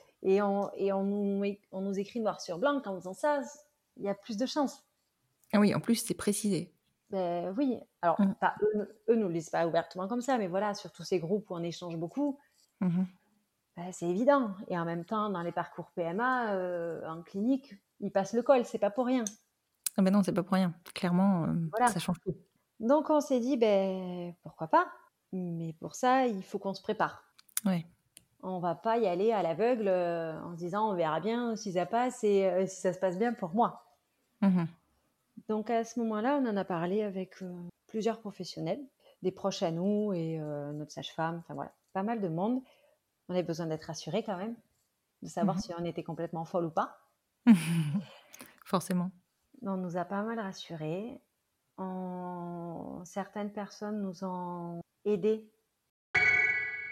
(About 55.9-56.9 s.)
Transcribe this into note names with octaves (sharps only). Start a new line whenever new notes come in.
F#6 G#6 B6 C#7